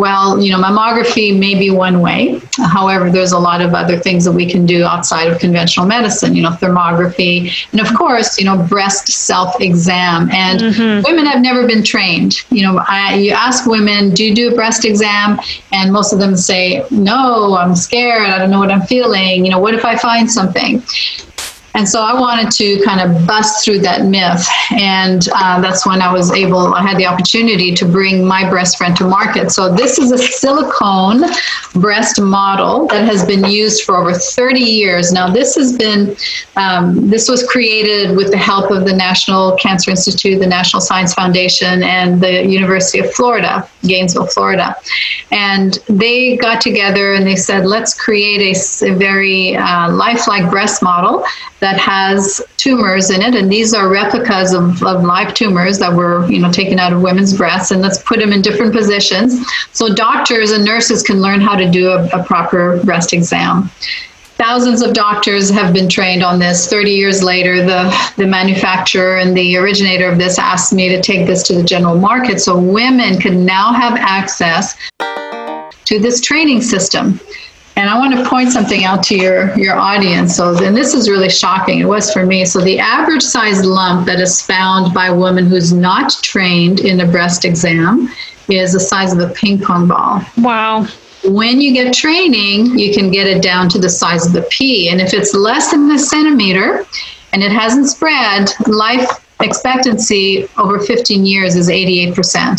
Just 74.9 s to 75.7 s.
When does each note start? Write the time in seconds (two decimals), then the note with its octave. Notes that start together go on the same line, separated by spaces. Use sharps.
75.00 D4 G4 A#4
75.16 D4
75.32 A#3
75.47 D#3